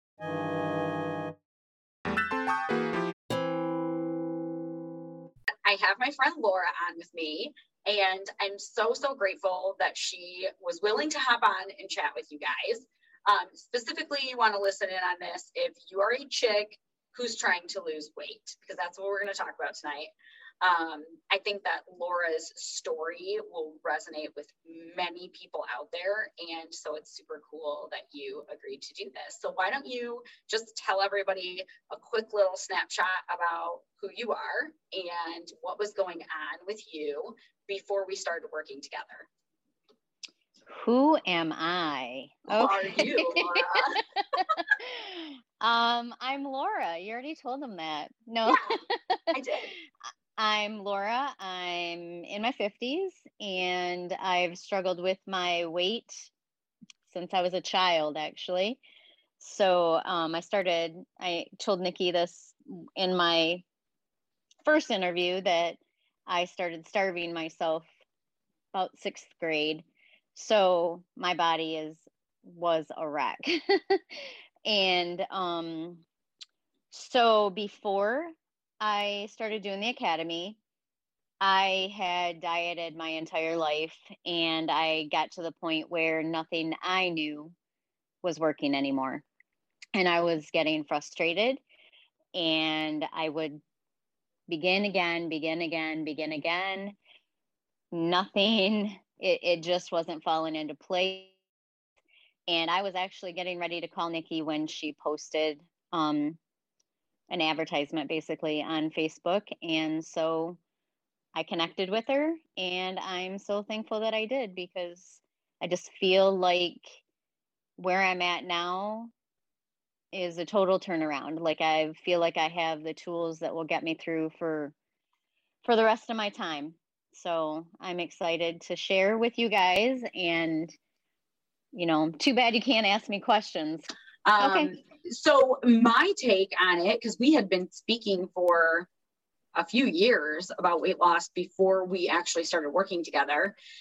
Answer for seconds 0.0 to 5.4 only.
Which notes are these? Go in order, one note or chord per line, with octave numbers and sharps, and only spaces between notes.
G2 D#3 E3 D#5 G#5
E2 G3 A3
E6 F#6 G6 A6 B6 E7
C4 A4 A5 C6
G5 A5 C#6 D#6 G6
E3 A#3 F#4 G#4 B4
F3 E4 G4
E3 C4